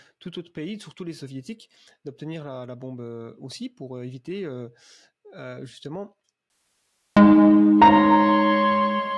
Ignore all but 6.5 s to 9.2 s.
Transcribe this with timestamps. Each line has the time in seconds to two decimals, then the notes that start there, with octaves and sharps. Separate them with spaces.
7.17 G#3 D#4
7.82 C#5 A#5 C6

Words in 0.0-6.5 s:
tout autre pays, surtout les soviétiques, d'obtenir la, bombe euh, aussi pour éviter justement